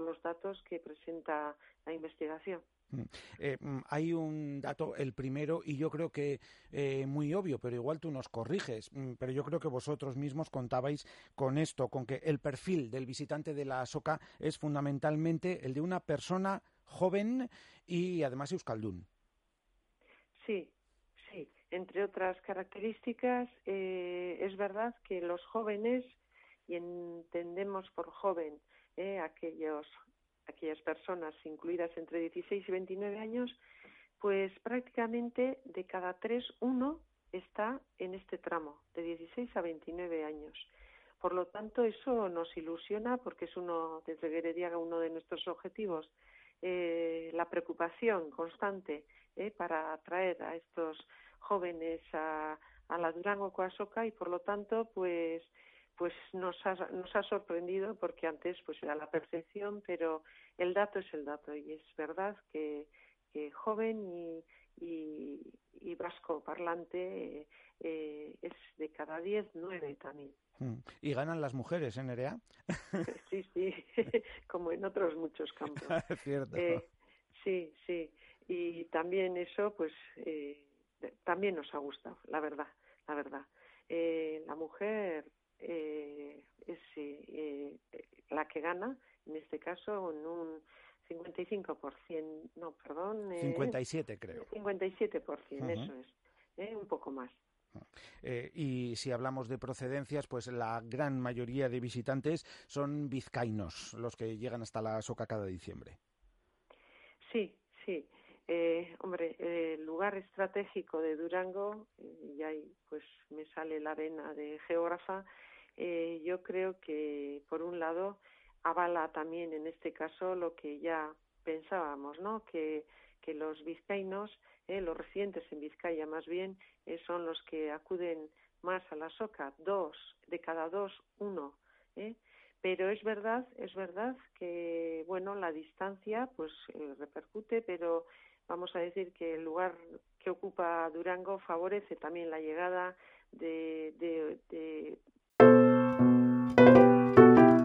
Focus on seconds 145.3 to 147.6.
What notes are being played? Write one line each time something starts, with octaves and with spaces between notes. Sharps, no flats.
B2 A4 C5
B2
B2 B4
C5
G4 B4
B2 F#4 A4
E4 G4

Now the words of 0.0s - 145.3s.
los datos que presenta la investigación. Mm. Eh, mm, hay un dato, el primero, y yo creo que eh, muy obvio, pero igual tú nos corriges, mm, pero yo creo que vosotros mismos contabais con esto, con que el perfil del visitante de la SOCA es fundamentalmente el de una persona joven y además euskaldún. Sí, sí entre otras características, eh, es verdad que los jóvenes, y entendemos por joven eh, aquellos, aquellas personas incluidas entre 16 y 29 años, pues prácticamente de cada tres, uno está en este tramo, de 16 a 29 años. Por lo tanto, eso nos ilusiona porque es uno, desde Gerediaga, uno de nuestros objetivos, eh, la preocupación constante para atraer a estos jóvenes a, a la Durango Coasoca y por lo tanto pues pues nos ha, nos ha sorprendido porque antes pues era la percepción pero el dato es el dato y es verdad que, que joven y, y, vasco parlante eh, es de cada diez nueve también mm. ¿Y ganan las mujeres en Nerea? Sí, sí, como en otros muchos campos. Cierto. Eh, sí, sí. Y también eso, pues, eh, también nos ha gustado, la verdad, la verdad. Eh, la mujer eh, es eh, la que gana, en este caso, en un 55%, no, perdón. 57 creo. 57%, eso es, un poco más. y si hablamos de procedencias, pues la gran mayoría de visitantes son vizcaínos, los que llegan hasta la Soca cada diciembre. Sí, sí. Eh, hombre, el lugar estratégico de Durango, eh, y ahí pues me sale la vena de geógrafa, eh, yo creo que por un lado avala también en este caso lo que ya pensábamos, ¿no? Que, que los vizcaínos, eh, los residentes en Vizcaya más bien, eh, son los que acuden más a la soca, dos, de cada dos, uno, ¿eh? pero es verdad, es verdad que bueno, la distancia pues eh, repercute, pero vamos a decir que el lugar que ocupa Durango favorece también la llegada de, de,